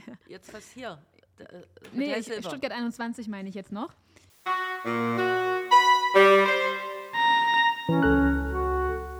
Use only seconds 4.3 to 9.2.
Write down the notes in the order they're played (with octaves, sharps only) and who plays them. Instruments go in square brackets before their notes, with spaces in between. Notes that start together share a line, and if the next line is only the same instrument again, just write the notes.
[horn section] F#4
A#2
F#4
B5
G3
C5
[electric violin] A#5
[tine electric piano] E3 [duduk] C#4
[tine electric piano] C#2 A4 F#6
[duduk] F#4